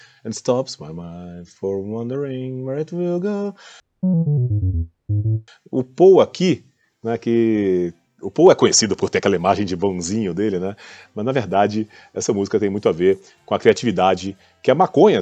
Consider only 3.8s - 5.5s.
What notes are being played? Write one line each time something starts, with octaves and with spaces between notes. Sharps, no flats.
F#3
E3
D3
B2
G#2
F#2
E2
G#2
A2